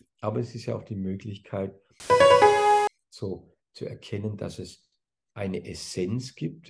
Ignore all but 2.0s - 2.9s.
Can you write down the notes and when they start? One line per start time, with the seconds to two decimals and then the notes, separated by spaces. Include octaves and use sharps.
2.10 B4
2.20 C#5
2.30 B4
2.42 G#4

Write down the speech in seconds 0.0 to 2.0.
Aber es ist ja auch die Möglichkeit,